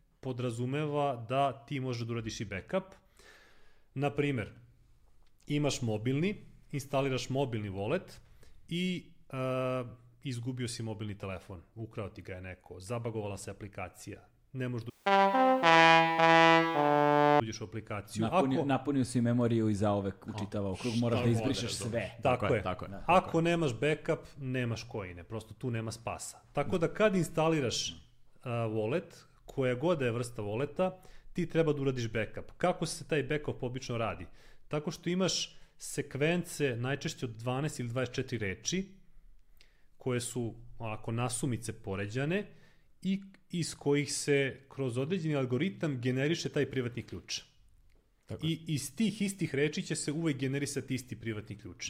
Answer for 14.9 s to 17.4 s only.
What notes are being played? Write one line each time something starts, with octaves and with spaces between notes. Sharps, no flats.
G3
C4
E3
E3
D3